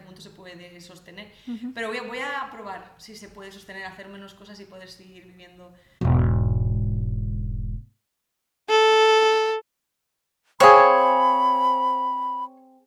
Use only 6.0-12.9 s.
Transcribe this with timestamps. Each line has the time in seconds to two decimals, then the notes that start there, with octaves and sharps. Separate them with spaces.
6.01 E1 G#2
8.70 A4
10.60 C4 G#4 C5 C#5 F5 G#5 B5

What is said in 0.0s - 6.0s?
qué punto se puede sostener. Pero voy a, voy a probar si se puede sostener, hacer menos cosas y poder seguir viviendo